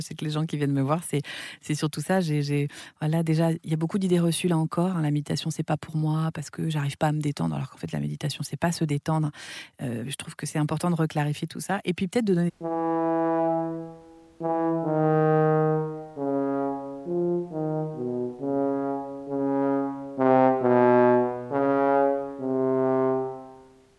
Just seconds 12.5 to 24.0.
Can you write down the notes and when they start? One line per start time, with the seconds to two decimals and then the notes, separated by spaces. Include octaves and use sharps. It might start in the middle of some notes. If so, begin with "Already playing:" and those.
12.63 E3
14.41 E3
14.85 D#3
16.18 C#3
17.06 F3
17.51 D#3
17.95 B2
18.40 C#3
19.28 C#3
20.18 C3
20.62 B2
21.51 C#3
22.40 C3